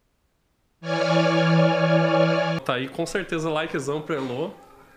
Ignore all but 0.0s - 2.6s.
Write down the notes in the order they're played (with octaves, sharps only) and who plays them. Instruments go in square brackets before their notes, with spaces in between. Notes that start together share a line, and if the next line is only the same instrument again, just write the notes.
[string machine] E3 C#5 D5 G#5 F6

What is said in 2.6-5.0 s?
tá aí, com certeza, likezão pra Elo.